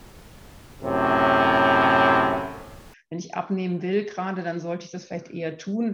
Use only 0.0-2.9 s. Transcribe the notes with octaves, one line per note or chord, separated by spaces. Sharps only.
F#2 A2 C3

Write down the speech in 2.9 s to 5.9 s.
Wenn ich abnehmen will gerade, dann sollte ich das vielleicht eher tun.